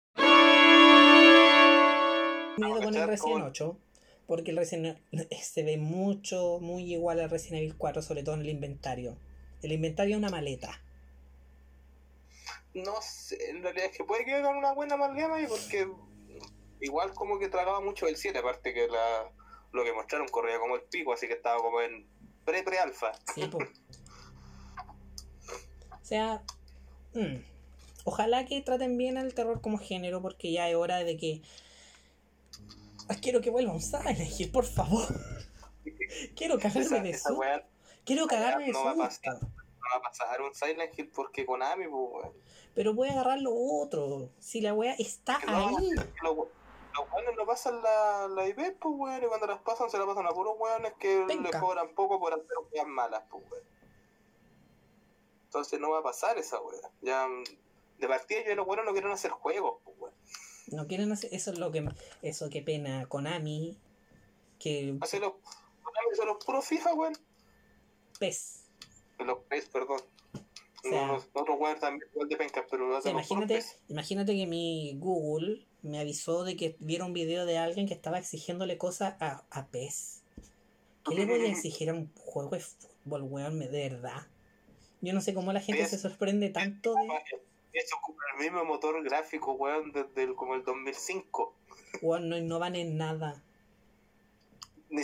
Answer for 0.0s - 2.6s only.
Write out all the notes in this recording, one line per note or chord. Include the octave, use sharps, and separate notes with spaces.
D4 E4 C#5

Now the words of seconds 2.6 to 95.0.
miedo Vamos a con el Resident con- 8, porque el Resident se ve mucho, muy igual al Resident Evil 4, sobre todo en el inventario. El inventario es una maleta. No sé, en realidad es que puede que hagan una buena amalgama ahí porque igual como que tragaba mucho el 7, aparte que la lo que mostraron corría como el pico, así que estaba como en pre-pre-alfa. Sí, pues. O sea, mm, ojalá que traten bien al terror como género, porque ya es hora de que. Quiero que vuelva un Silent Hill, por favor. quiero cagarme de weá Quiero cagarme de no va pasar. no va a pasar un Silent Hill porque Konami, pues. Pero voy a agarrar lo otro. Si la wea está Que ahí. Los weones no pasan la, la IP, pues, weón, y cuando las pasan se la pasan a puros weones que Penca. le cobran poco por hacer weas malas, pues, weón. Entonces no va a pasar esa wea. Ya, de partida yo y los weones no quieren hacer juegos, pues, weón. No quieren hacer. Eso es lo que. Eso que pena Konami. Que. Hace los, Konami son los puros FIFA, weón. PES. Los PES, perdón. O sea- no, los otros weones también igual de pencas, pero O sea, imagínate, imagínate que mi Google me avisó de que viera un video de alguien que estaba exigiéndole cosas a, a PES. ¿Qué le voy a exigir a un juego de fútbol, weón? De verdad. Yo no sé cómo la gente PES. se sorprende tanto de. Eso ocupa el mismo motor gráfico, weón, desde el, como el 2005. Weón, no innovan en nada. Ni